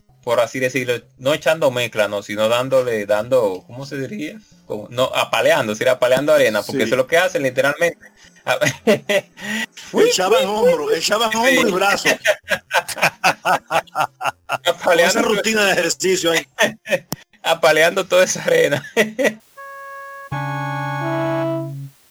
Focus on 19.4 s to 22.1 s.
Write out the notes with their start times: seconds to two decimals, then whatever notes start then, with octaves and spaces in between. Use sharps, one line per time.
19.57 C#5
20.32 C#3 C#4 D4 G#5 C#6
21.02 E4